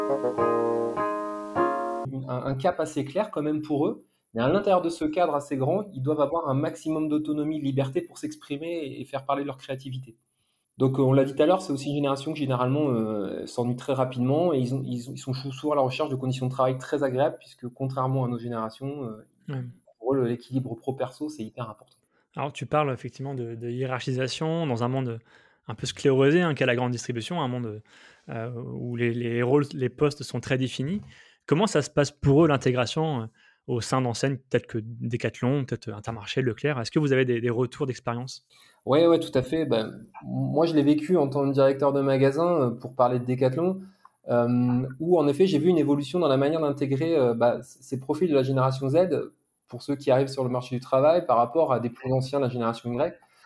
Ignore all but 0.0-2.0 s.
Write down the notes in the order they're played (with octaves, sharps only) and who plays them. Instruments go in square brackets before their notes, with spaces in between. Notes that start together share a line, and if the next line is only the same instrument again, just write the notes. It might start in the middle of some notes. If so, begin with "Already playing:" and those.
Already playing: [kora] G#3 D#4 G#4
[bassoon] C#3
B2
[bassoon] A#2 [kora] G#3 D#4 G#4
[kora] G#3 D#4 G#4
A#3 C#4 F4 G#4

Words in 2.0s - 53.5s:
un, cap assez clair quand même pour eux. Mais à l'intérieur de ce cadre assez grand, ils doivent avoir un maximum d'autonomie, de liberté pour s'exprimer et faire parler leur créativité. Donc on l'a dit tout à l'heure, c'est aussi une génération qui généralement euh, s'ennuie très rapidement et ils, ont, ils, sont souvent à la recherche de conditions de travail très agréables puisque contrairement à nos générations, euh, pour eux l'équilibre pro-perso c'est hyper important. Alors tu parles effectivement de, hiérarchisation dans un monde un peu sclérosé hein, qu'est la grande distribution, un monde euh, où les, les, rôles, les postes sont très définis. Comment ça se passe pour eux l'intégration euh, au sein d'enseignes peut-être que Decathlon, peut-être Intermarché, Leclerc Est-ce que vous avez des, retours d'expérience? Oui, ouais, tout à fait. Ben, moi, je l'ai vécu en tant que directeur de magasin euh, pour parler de Decathlon, euh, où en effet, j'ai vu une évolution dans la manière d'intégrer bah, ces profils de la génération Z pour ceux qui arrivent sur le marché du travail par rapport à des plus anciens de la génération Y.